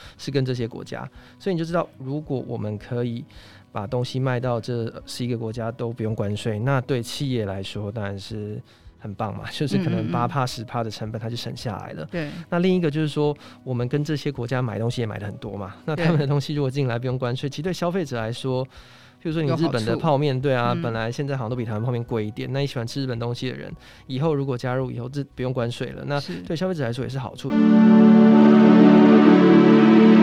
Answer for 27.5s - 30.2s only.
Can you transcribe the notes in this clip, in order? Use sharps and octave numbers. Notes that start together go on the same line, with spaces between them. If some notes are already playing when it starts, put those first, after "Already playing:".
Already playing: D3 F#3 A3 D4
D#4
E4
D#4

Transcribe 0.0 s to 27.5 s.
是跟这些国家，所以你就知道，如果我们可以把东西卖到这十一个国家都不用关税，那对企业来说当然是。很棒嘛， 就是可能八帕十帕的成本，它就省下来了。对、那另一个就是说，我们跟这些国家买东西也买的很多嘛，那他们的东西如果进来不用关税，其实对消费者来说。比如说你日本的泡面，对啊，嗯、本来现在好像都比台湾泡面贵一点。那你喜欢吃日本东西的人，以后如果加入以后，这不用关税了，那对消费者来说也是好处。